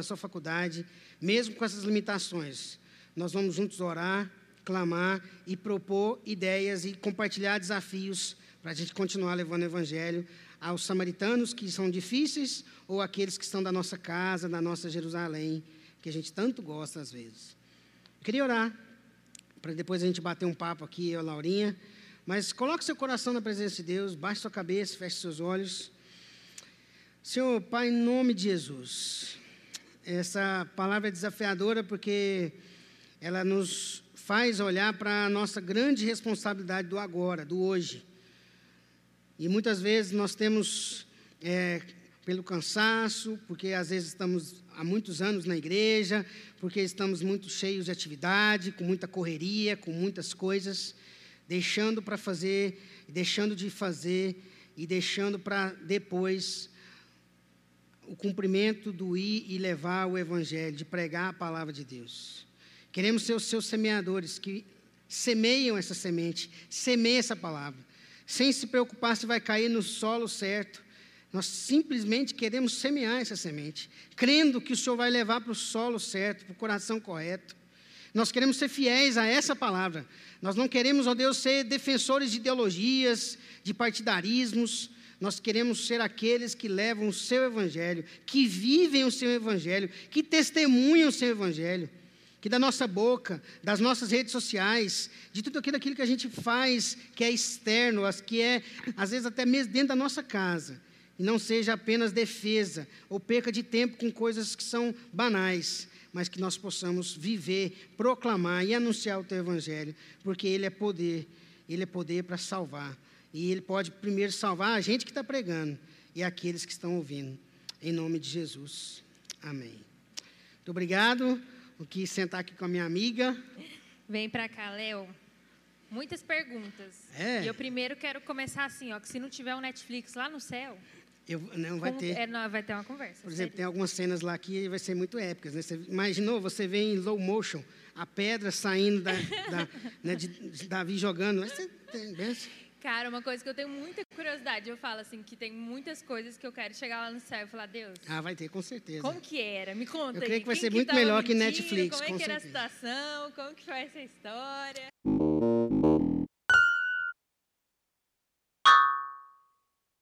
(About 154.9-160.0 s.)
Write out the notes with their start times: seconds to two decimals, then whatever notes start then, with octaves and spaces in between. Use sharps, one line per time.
155.05 G#1
155.19 D#2
155.41 A#2
155.70 G#1
155.83 D#2
155.99 E1
156.50 F6 F#6
158.66 C#6 D#6 E6 F#6 G6 A6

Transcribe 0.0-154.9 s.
na sua faculdade, mesmo com essas limitações, nós vamos juntos orar, clamar e propor ideias e compartilhar desafios para a gente continuar levando o Evangelho aos samaritanos que são difíceis ou aqueles que estão da nossa casa, da nossa Jerusalém, que a gente tanto gosta às vezes. Eu queria orar, para depois a gente bater um papo aqui, eu, Laurinha. Mas coloque seu coração na presença de Deus, baixe sua cabeça, feche seus olhos. Senhor, Pai, em nome de Jesus, essa palavra é desafiadora porque ela nos faz olhar para a nossa grande responsabilidade do agora, do hoje. E muitas vezes nós temos, é, pelo cansaço, porque às vezes estamos há muitos anos na igreja, porque estamos muito cheios de atividade, com muita correria, com muitas coisas deixando para fazer, deixando de fazer e deixando para depois o cumprimento do ir e levar o evangelho, de pregar a palavra de Deus. Queremos ser os seus semeadores que semeiam essa semente, semeia essa palavra, sem se preocupar se vai cair no solo certo. Nós simplesmente queremos semear essa semente, crendo que o Senhor vai levar para o solo certo, para o coração correto. Nós queremos ser fiéis a essa palavra. Nós não queremos, ó Deus, ser defensores de ideologias, de partidarismos. Nós queremos ser aqueles que levam o seu evangelho, que vivem o seu evangelho, que testemunham o seu evangelho. Que da nossa boca, das nossas redes sociais, de tudo aquilo, que a gente faz, que é externo, que é, às vezes, até mesmo dentro da nossa casa, e não seja apenas defesa ou perca de tempo com coisas que são banais, mas que nós possamos viver, proclamar e anunciar o teu evangelho, porque ele é poder, ele é poder para salvar. E ele pode primeiro salvar a gente que está pregando e aqueles que estão ouvindo. Em nome de Jesus. Amém. Muito obrigado. Vou aqui sentar aqui com a minha amiga. Vem para cá, Léo. Muitas perguntas. É. E eu primeiro quero começar assim, ó, que se não tiver um Netflix lá no céu, eu, não vai como- ter. é, não, vai ter uma conversa. Por exemplo, sério. tem algumas cenas lá que vai ser muito épicas. Né? Você imaginou, você vê em low motion a pedra saindo da, da- né, de, de Davi jogando. Aí Você tem, né? Cara, uma coisa que eu tenho muita curiosidade, eu falo assim, que tem muitas coisas que eu quero chegar lá no céu e falar, Deus, Ah, vai ter, com certeza. como que era? Me conta Eu aí. creio que vai ser muito melhor que? Netflix, Como é que era certeza. a situação? Como que foi essa história?